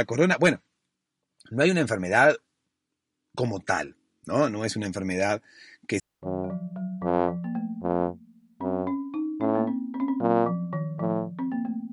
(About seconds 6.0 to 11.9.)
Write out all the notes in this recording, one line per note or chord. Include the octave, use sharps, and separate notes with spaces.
F#2 D#3
F#3
F3
F#3
F2 F3
F3
A#3
A3
F2
F#2 C4
C#4
D#4
A2 C#4
A#3
C4
C4
C#4
C4
A#2 F#3
F3
D#3
A2 F3
C4
A#3
A3